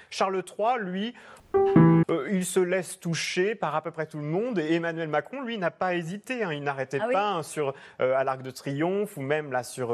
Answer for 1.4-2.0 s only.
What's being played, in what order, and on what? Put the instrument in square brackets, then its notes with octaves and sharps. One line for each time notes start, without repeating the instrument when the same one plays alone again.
[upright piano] G4
E3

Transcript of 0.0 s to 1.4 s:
Charles III, lui,